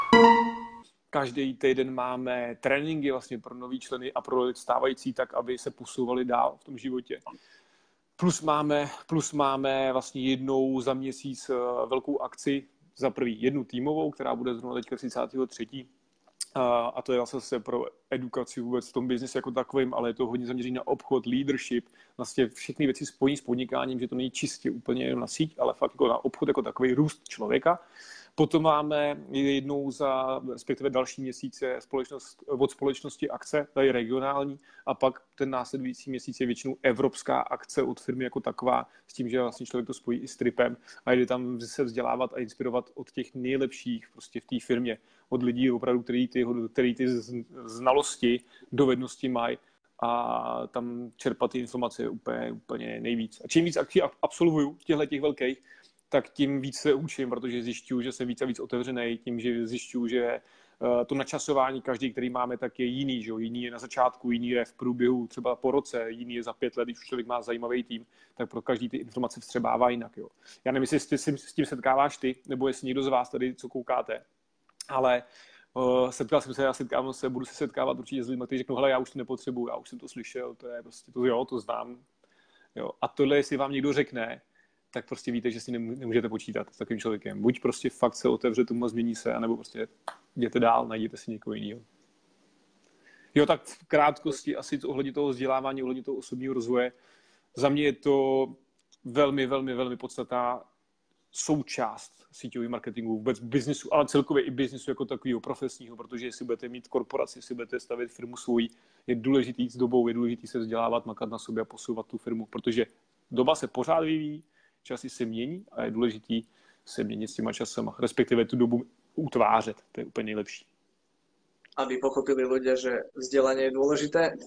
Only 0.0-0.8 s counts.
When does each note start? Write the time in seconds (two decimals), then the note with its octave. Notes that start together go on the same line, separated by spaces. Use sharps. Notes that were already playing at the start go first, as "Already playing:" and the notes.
Already playing: C#6
0.13 A#3 B5
0.24 A#5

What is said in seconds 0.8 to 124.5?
Každý týden máme tréninky vlastně pro nový členy a pro stávající tak, aby se posouvali dál v tom životě. Plus máme, plus máme vlastně jednou za měsíc eh, velkou akci, za prvý jednu týmovou, která bude zrovna teďka 33. A to je zase pro edukaci vůbec v tom biznesu jako takovým, ale je to hodně zaměřené na obchod, leadership, vlastně všechny věci spojí s podnikáním, že to není čistě úplně jenom na síť, ale fakt jako na obchod jako takový růst člověka. Potom máme jednou za, respektive další měsíc je společnost, od společnosti akce, tady regionální, a pak ten následující měsíc je většinou evropská akce od firmy jako taková, s tím, že vlastně člověk to spojí i s tripem a jde tam se vzdělávat a inspirovat od těch nejlepších prostě v té firmě, od lidí opravdu, který ty, který ty znalosti, dovednosti mají a tam čerpat ty informace je úplně, úplně nejvíc. A čím víc akcí absolvuju, těchto těch velkých, tak tím víc se učím, protože zjišťuju, že jsem víc a víc otevřený, tím, že zjišťuju, že uh, to načasování každý, který máme, tak je jiný, že jiný je na začátku, jiný je v průběhu třeba po roce, jiný je za pět let, když člověk má zajímavý tým, tak pro každý ty informace vstřebává jinak. Jo? Já nevím, jestli ty s tím setkáváš ty, nebo jestli někdo z vás tady, co koukáte, ale Uh, setkal jsem se, já setkám se, budu se setkávat určitě s lidmi, kteří řeknou, hele, já už to nepotřebuju, já už jsem to slyšel, to je prostě, to jo, to znám. Jo. A tohle, jestli vám někdo řekne, tak prostě víte, že si nemůžete počítat s takovým člověkem. Buď prostě fakt se otevře tomu a změní se, anebo prostě jděte dál, najděte si někoho jiného. Jo, tak v krátkosti asi ohledně toho vzdělávání, ohledně toho osobního rozvoje. Za mě je to velmi, velmi, velmi podstatná součást síťového marketingu, vůbec biznisu, ale celkově i biznisu jako takového profesního, protože jestli budete mít korporaci, jestli budete stavět firmu svoji, je důležitý s dobou, je důležitý se vzdělávat, makat na sobě a posouvat tu firmu, protože doba se pořád vyvíjí, časy se mění a je důležitý se měnit s těma časama, respektive tu dobu utvářet, to je úplně nejlepší. Aby pochopili ľudia, že vzdelanie je dôležité.